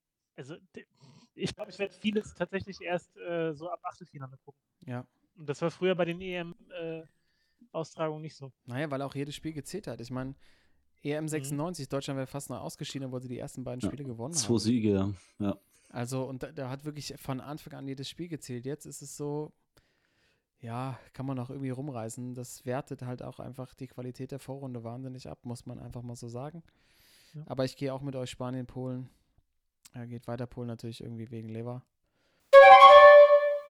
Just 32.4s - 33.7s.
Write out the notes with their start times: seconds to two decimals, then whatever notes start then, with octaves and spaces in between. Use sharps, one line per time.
32.52 C#5
32.61 G5
32.70 C6
32.79 C#6
32.88 D5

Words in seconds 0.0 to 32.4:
Also ich glaube, ich werde vieles tatsächlich erst äh, so ab Achtelfinale gucken. ja. Und das war früher bei den EM-Austragungen nicht so. Naja, weil auch jedes Spiel gezählt hat. Ich meine, EM 96, Deutschland wäre fast noch ausgeschieden, obwohl sie die ersten beiden Ja, Spiele gewonnen Zwei haben. Siege, ja. ja. Also, und da, da hat wirklich von Anfang an jedes Spiel gezählt. Jetzt ist es so, ja, kann man auch irgendwie rumreißen. Das wertet halt auch einfach die Qualität der Vorrunde wahnsinnig ab, muss man einfach mal so sagen. Ja. Aber ich gehe auch mit euch Spanien, Polen. Ja, geht weiter Polen natürlich irgendwie wegen Lever.